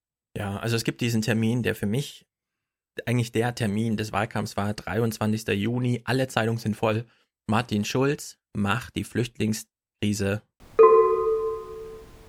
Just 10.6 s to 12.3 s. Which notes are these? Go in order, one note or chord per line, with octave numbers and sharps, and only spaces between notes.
F#4 A4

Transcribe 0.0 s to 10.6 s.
Ja, also es gibt diesen Termin, der für mich eigentlich der Termin des Wahlkampfs war, 23. Juni, alle Zeitungen sind voll. Martin Schulz macht die Flüchtlingskrise